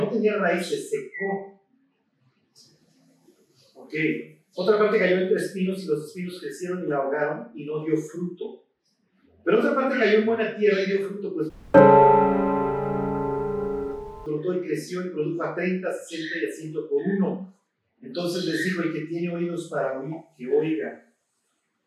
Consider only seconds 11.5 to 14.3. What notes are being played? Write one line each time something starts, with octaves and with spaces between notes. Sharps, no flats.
C#3 G3 G#3 A4 C5 C#5